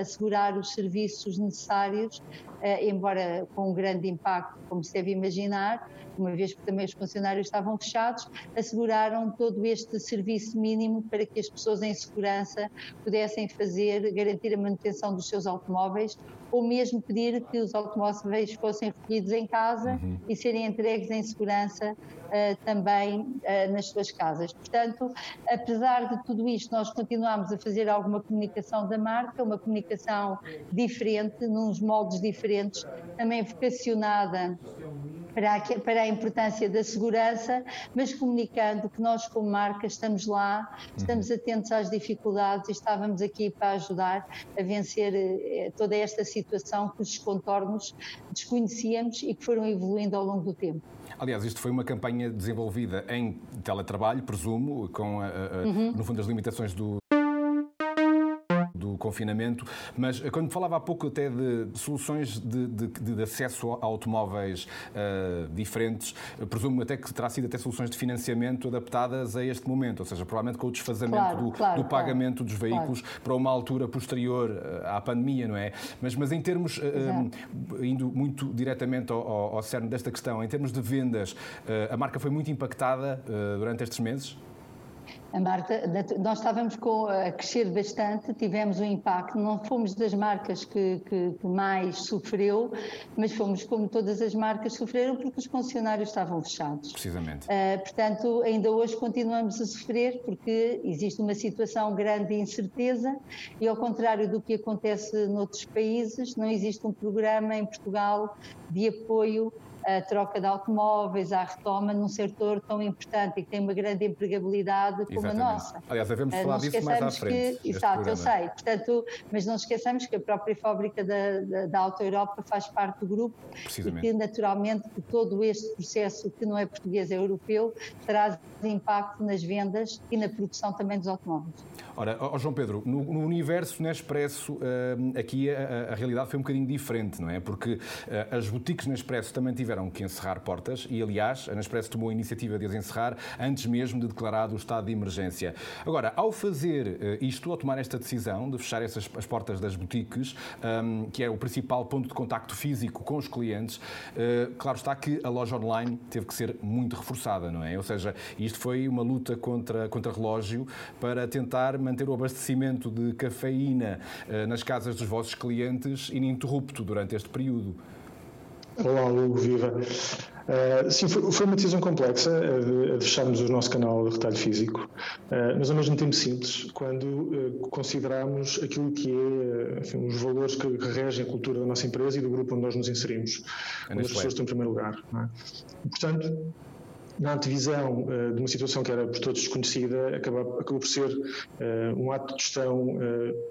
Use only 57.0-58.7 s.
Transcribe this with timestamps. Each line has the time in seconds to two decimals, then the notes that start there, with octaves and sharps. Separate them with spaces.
57.11 D4
57.80 D#4
57.97 D#4
58.50 F3